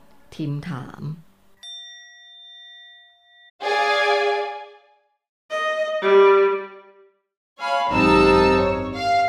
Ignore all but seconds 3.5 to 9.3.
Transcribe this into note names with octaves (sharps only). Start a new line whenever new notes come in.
G#4 D5 F5 G#5
D#5
G3
C#5 F5 G#5 B5
G#1 F#2 C3 D#4 A5 E6
C#5
F5